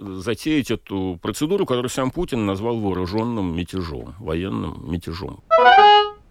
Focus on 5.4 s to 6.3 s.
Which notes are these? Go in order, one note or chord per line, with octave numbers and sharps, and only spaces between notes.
E5
B4
F#5
G5
G#4